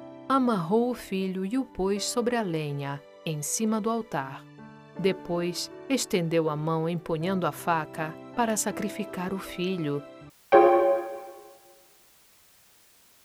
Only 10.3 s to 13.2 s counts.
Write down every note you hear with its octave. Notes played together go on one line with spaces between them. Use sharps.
F4 G#4 C#5 G5